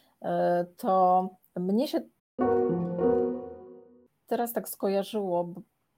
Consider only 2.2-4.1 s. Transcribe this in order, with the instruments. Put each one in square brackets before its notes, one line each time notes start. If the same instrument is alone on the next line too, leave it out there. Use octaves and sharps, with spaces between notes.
[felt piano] B3 F#4 A#4
F3
B3 F#4 A#4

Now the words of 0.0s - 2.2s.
e, to mnie się